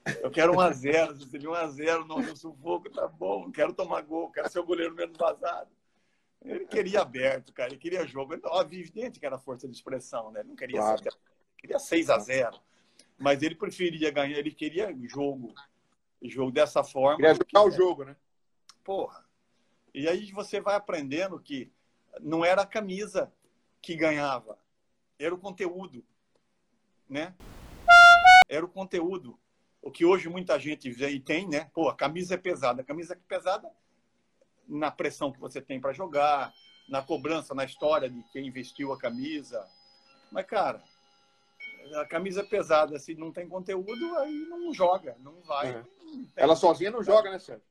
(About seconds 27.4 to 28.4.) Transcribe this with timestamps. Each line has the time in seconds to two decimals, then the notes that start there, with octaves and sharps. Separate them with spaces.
27.88 F5
28.24 F#5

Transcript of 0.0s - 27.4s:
Eu quero 1 a 0 se ele 1 a 0 não no sufoco, tá bom. Quero tomar gol, quero ser o goleiro menos vazado. Ele queria aberto, cara, ele queria jogo. Óbvio, evidente que era força de expressão, né? Ele não queria claro. ser, queria 6 a 0 Mas ele preferia ganhar, ele queria jogo, jogo dessa forma. Queria jogar o jogo, né? Porra. E aí você vai aprendendo que não era a camisa que ganhava, era o conteúdo, né?